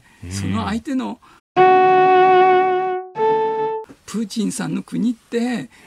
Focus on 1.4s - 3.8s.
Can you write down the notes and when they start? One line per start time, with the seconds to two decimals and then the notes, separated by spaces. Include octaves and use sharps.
1.57 F#4
3.18 A4